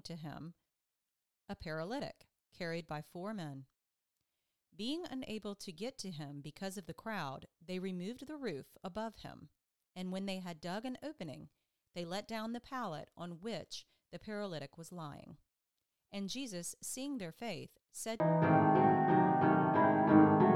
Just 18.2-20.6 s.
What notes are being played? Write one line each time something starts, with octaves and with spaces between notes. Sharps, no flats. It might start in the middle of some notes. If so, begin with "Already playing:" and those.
Already playing: E3 D#4
G#2 D#3 A3 C4
F#3 C4 F#4
C3 F#3 C4 D#4
C3 D#3 A3 C#4
D#3 G#3 C4 E4
G#2 D#3 A3
F#3 A3